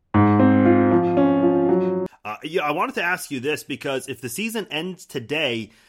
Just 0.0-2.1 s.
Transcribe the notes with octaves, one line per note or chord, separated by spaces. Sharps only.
G#2
C4
F4
F3
C#4
F3
F#3